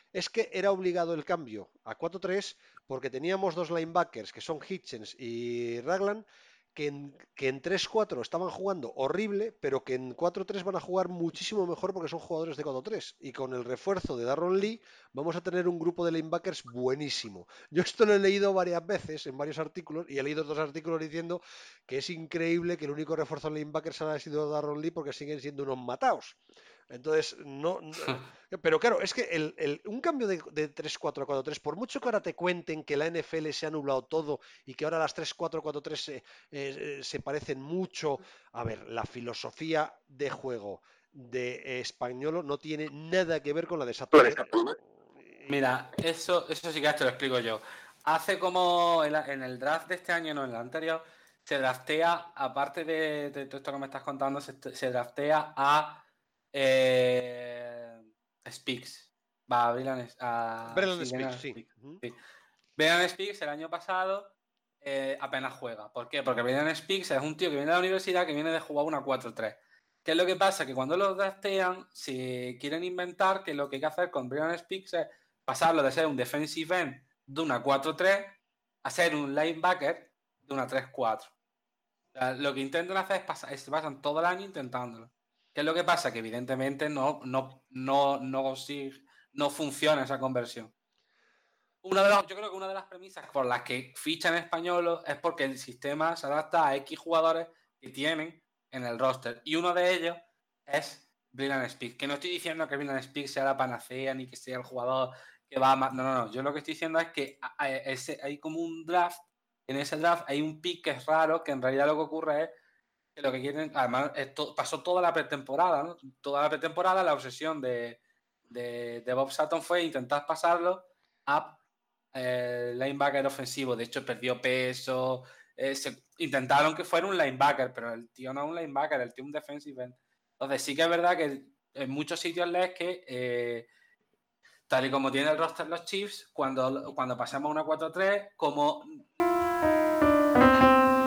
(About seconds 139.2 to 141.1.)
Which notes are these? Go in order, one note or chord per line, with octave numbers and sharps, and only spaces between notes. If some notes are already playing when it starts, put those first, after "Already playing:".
Already playing: E4 F4
D#4
D4
B3
C4
C4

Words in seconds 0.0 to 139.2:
es que era obligado el cambio a 4-3 porque teníamos dos linebackers que son Hitchens y Raglan que en, que en 3-4 estaban jugando horrible, pero que en 4-3 van a jugar muchísimo mejor porque son jugadores de 4-3. Y con el refuerzo de Darron Lee vamos a tener un grupo de linebackers buenísimo. Yo esto lo he leído varias veces en varios artículos y he leído dos artículos diciendo que es increíble que el único refuerzo en linebackers haya sido Darron Lee porque siguen siendo unos mataos. Entonces, no, no- pero claro, es que el- el- un cambio de, de 3-4 a 4-3, por mucho que ahora te cuenten que la NFL se ha nublado todo y que ahora las 3-4-4-3 se, eh, eh, se parecen mucho, a ver, la filosofía de juego de Españolo no tiene nada que ver con la de. ¿eh? Mira, eso, eso sí que te lo explico yo. Hace como en, la- en el draft de este año, no en el anterior, se draftea, aparte de, de todo esto que me estás contando, se, se draftea a eh, Speaks. Va a Brilliant a Brilliant sí, Brilliant Speaks, sí. Speaks. Ujú. Brilliant Speaks el año pasado eh, apenas juega. ¿Por qué? Porque Brilliant Speaks es un tío que viene de la universidad que viene de jugar una 4-3. ¿Qué es lo que pasa? Que cuando lo draftean, si quieren inventar que lo que hay que hacer con Brilliant Speaks es pasarlo de ser un defensive end de una 4-3 a ser un linebacker de una 3-4. O sea, lo que intentan hacer es pasar, se pasan todo el año intentándolo. ¿Qué es lo que pasa? Que evidentemente no, no, no, no, consigue- no funciona esa conversión. Una de las- yo creo que una de las premisas por las que fichan españolos es porque el sistema se adapta a X jugadores que tienen en el roster. Y uno de ellos es Brilliant Speak. Que no estoy diciendo que Brilliant Speak sea la panacea ni que sea el jugador que va a... ma- No, no, no. Yo lo que estoy diciendo es que hay como un draft. En ese draft hay un pick que es raro, que en realidad lo que ocurre es que lo que quieren... Además, esto pasó toda la pretemporada, ¿no? Toda la pretemporada la obsesión de, de, de Bob Sutton fue intentar pasarlo a eh, linebacker ofensivo. De hecho, perdió peso. eh, intentaron que fuera un linebacker, pero el tío no es un linebacker, el tío es un defensive. Entonces, sí que es verdad que en muchos sitios lees que, eh, tal y como tiene el roster los Chiefs, cuando, cuando pasamos a una 4-3, como